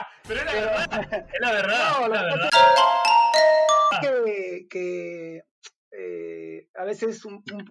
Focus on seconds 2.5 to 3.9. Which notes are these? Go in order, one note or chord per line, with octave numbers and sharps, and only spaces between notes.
C5 C#5 E5 A#5 F6 G#6
F5 A5 C6 F#7
A5 A#5
D#5 E5 A#6
D6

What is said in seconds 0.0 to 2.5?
Pero es la verdad, es la verdad. No, la, verdad.